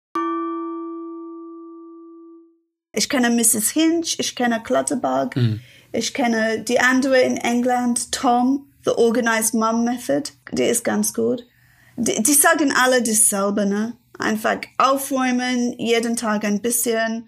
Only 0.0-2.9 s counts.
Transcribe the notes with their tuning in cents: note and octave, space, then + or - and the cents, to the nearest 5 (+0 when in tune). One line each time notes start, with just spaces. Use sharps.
E4 +20 D6 -10